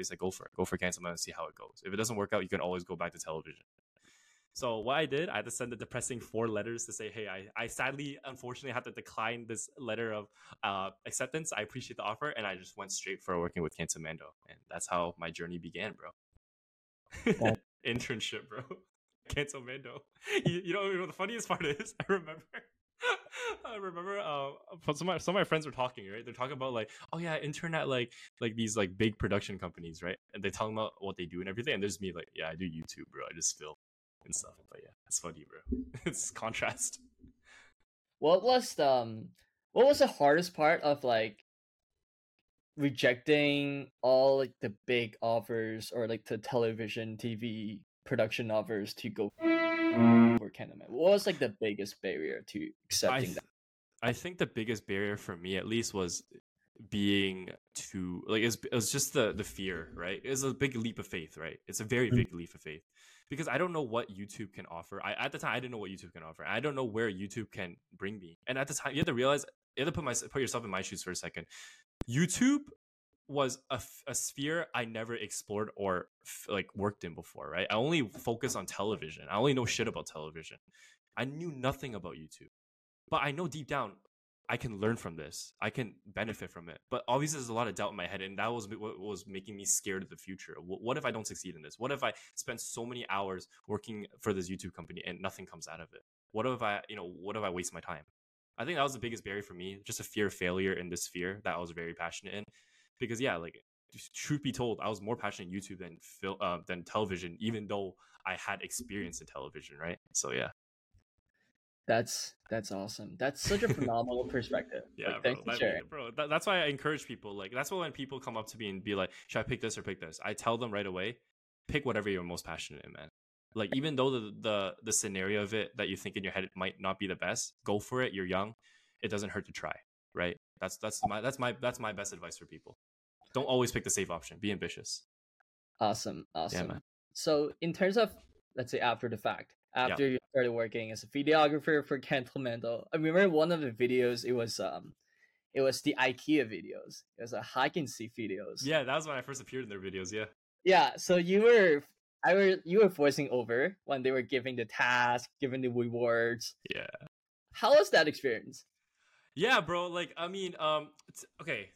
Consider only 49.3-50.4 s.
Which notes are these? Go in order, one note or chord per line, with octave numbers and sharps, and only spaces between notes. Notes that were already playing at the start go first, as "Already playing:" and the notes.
E4
A#2